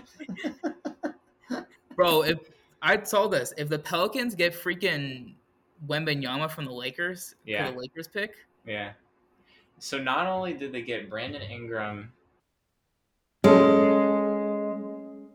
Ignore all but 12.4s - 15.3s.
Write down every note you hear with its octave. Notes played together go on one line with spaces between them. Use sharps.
G#3 C#4 A4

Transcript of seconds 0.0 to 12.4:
Bro, if I saw this, if the Pelicans get freaking Wembanyama from the Lakers Yeah. for the Lakers pick, yeah. So not only did they get Brandon Ingram,